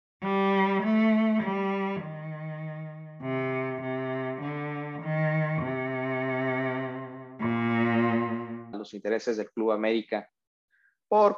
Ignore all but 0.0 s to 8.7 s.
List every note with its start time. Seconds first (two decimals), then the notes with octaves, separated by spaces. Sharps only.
0.22 G3
0.83 A3
1.42 G3
2.02 D#3
3.22 C3
3.82 C3
4.42 D3
5.02 D#3
5.61 C3
7.41 A#2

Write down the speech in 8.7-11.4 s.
los intereses del Club América por